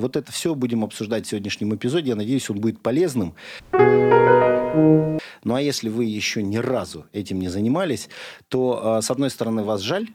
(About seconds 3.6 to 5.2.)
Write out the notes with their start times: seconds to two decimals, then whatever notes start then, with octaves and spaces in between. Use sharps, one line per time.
3.73 F#4
3.79 B2 G#4
4.11 A#4
4.27 B4
4.41 D#5
4.74 D#3